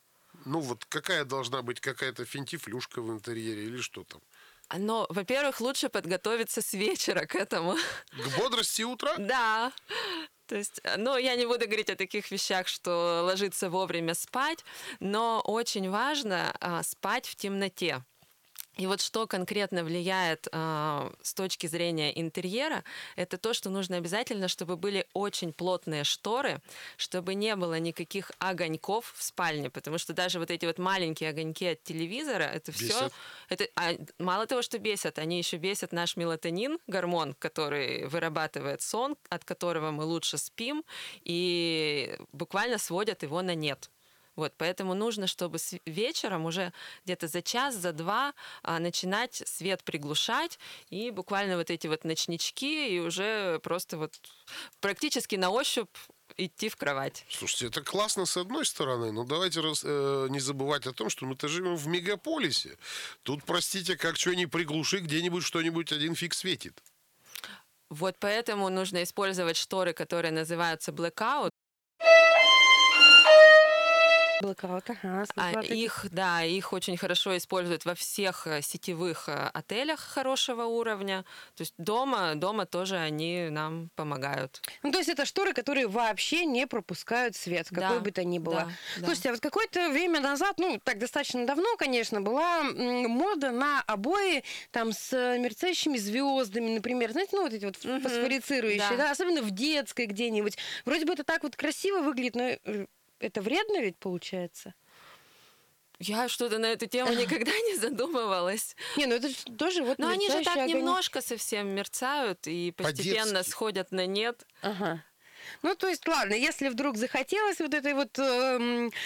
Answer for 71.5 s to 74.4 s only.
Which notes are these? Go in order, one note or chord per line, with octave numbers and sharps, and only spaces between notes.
E5
C6
F6
D#5
E5